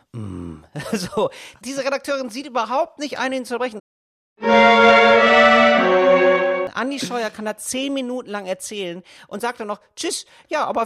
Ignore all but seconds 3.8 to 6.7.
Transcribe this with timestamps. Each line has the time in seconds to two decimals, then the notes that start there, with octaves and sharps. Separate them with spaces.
4.44 A3 A#4 C#5 F5
5.18 A#3 D5 E5 F#5
5.77 F#3 C4 C#5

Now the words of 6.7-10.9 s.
Andi Scheuer kann da zehn Minuten lang erzählen und sagt dann noch, tschüss, ja, aber